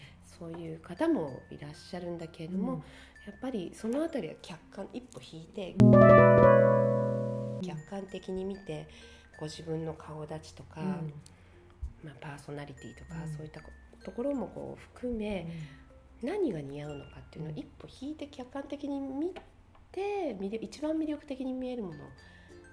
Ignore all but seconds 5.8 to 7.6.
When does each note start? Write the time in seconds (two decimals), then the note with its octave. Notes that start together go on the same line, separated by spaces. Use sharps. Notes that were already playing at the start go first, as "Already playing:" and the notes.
Already playing: B2 G#3
5.93 D5
6.01 E5
6.09 D5
6.18 B4
6.38 B4
6.43 C#5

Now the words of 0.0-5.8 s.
そういう方もいらっしゃるんだけれども、うん。やっぱりそのあたりは客観一歩引いてうん。